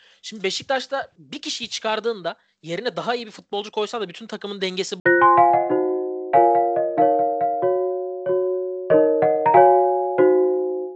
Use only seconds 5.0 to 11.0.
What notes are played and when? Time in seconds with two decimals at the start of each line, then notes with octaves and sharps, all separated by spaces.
5.05 F4 C5 F#6 A#6
5.21 G#5 C6
5.37 F5 G#5
5.53 D#5 F#5
5.70 D#4 F#4 C5
6.33 F4 A#4 C#5 F5 G#5
6.55 F5
6.76 D#5
6.97 D#4 A#4 C#5 F5
7.19 F5
7.41 F5
7.62 F#4 C#5
8.26 F#4 C#5
8.90 D#4 A#4 C#5 D#5
9.22 D#5 F#5
9.46 A#5
9.54 F#4 C#5 F5 G#5
10.18 D#4 F#4 C5